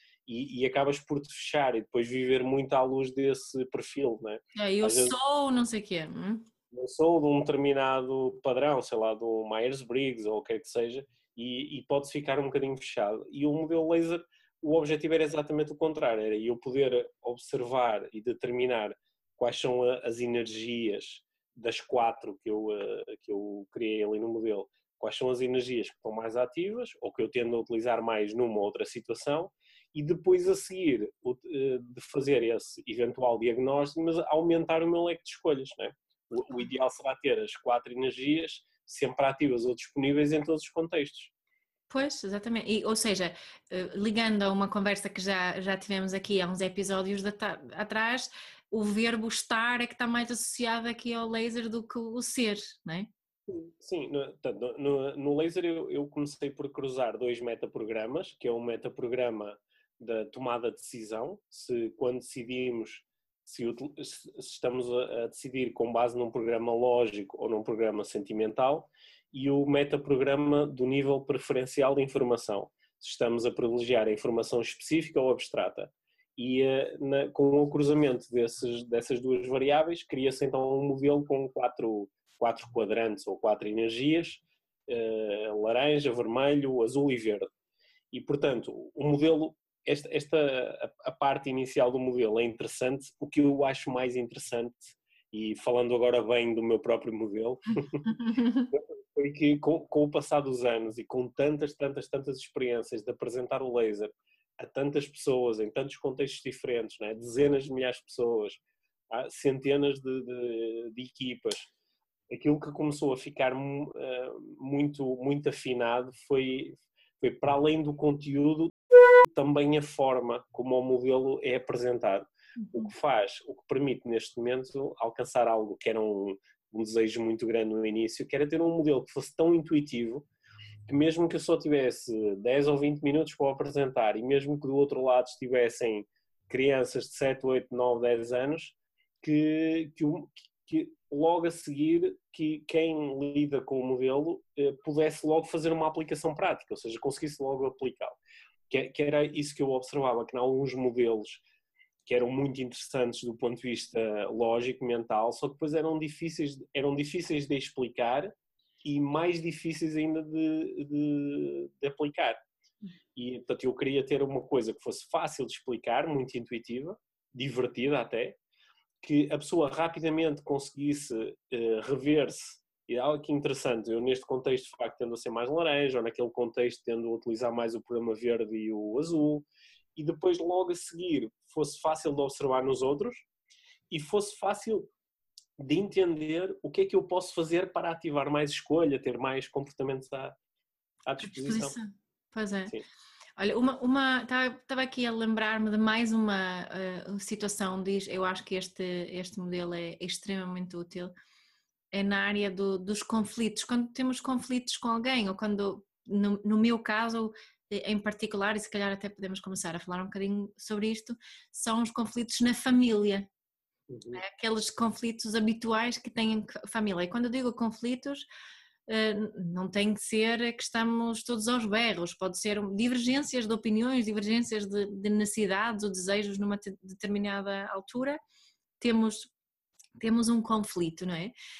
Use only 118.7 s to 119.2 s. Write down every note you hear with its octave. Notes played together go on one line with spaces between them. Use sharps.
B4